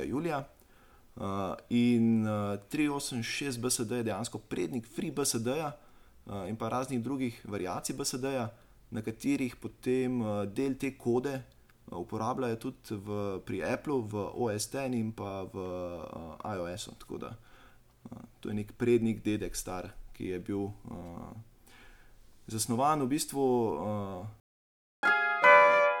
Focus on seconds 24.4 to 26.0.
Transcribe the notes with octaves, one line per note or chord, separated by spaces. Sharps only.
G#4 F5 G#5
B4 D5